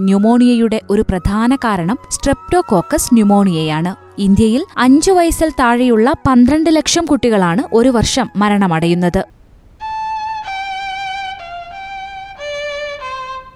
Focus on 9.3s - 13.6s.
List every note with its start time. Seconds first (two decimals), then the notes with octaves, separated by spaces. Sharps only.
9.81 A5
10.45 G5
11.41 F5
11.73 G5
12.37 D5
13.02 C5